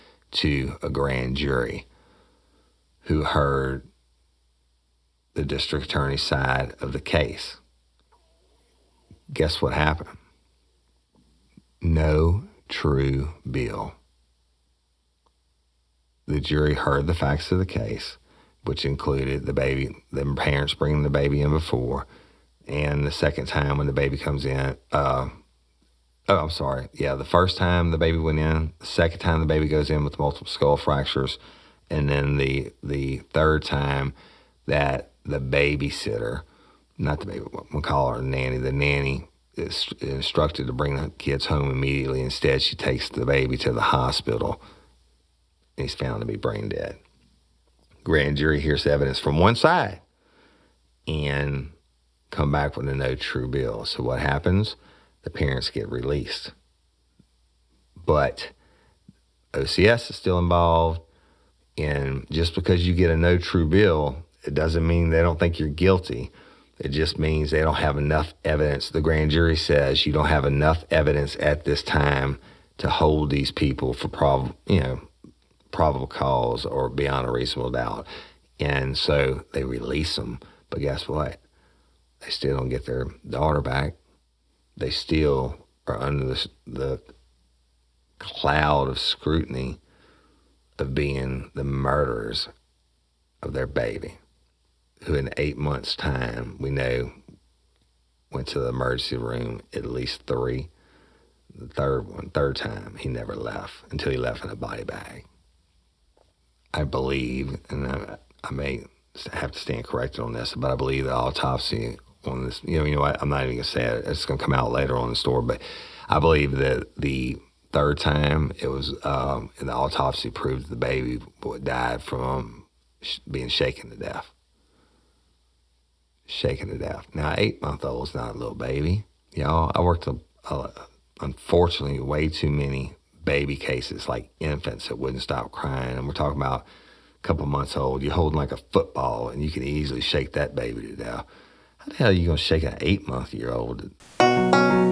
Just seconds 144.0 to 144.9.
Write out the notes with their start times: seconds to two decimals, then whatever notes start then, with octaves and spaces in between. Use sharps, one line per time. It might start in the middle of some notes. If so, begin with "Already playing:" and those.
144.20 B2 F#4
144.37 F#3
144.53 B2 C#4
144.70 F#3